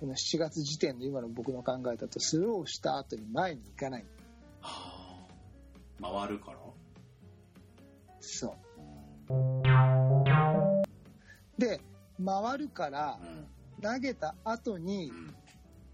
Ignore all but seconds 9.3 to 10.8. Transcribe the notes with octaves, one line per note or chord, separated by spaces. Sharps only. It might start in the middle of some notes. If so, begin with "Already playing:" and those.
Already playing: C3
C3
C#3
C#3
D#3
G3